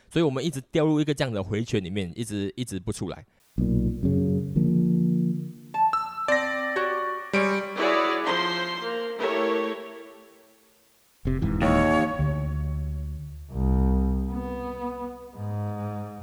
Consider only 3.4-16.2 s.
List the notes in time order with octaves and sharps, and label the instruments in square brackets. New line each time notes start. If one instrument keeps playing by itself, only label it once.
[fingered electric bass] B1 A#2
F#2 C#3
D3 F3 A#3
[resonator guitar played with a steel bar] A5
[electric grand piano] E6
[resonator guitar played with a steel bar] C4 [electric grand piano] D5 A#6
[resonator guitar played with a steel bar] F#4 G4 C#5
[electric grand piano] G3 D7 [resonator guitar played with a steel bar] G#3 C#5
[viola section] E4 F#4 G#4 B4 C#5 D5
F3 C5 C6
A#3
A3 E4 G4 A#4 C#5
[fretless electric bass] F1 C3
D#1 G#2 E3
[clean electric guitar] D#2 [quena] C#5
[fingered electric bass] D2
[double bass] C2
B3
G#2